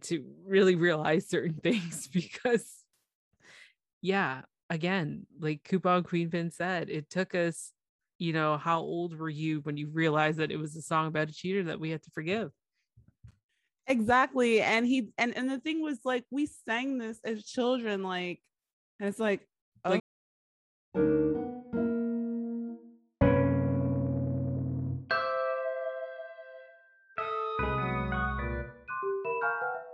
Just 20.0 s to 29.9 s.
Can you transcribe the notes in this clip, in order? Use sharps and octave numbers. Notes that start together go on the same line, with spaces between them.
D2 D4 D#4 A#4 C#5 A5
B3
A#3 E4
F#2 C3 A#3 C#4 B4
C5 E5 D6 E6 G6
A4 E5 D#6
C2 G#3 B4
F#3 B3
F#5 C#6
A#2 B4 D5
C6 D6 F#6 D#7
G4
A#4 E5 B5 E7
F5 G#5 A#5 C#6 F6 G6
B4 F#5 G5
E5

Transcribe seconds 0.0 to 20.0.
to really realize certain things because, yeah, again, like Coupon Queen Pin said, it took us, you know, how old were you when you realized that it was a song about a cheater that we had to forgive? Exactly. And he and and the thing was like we sang this as children, like, and it's like, like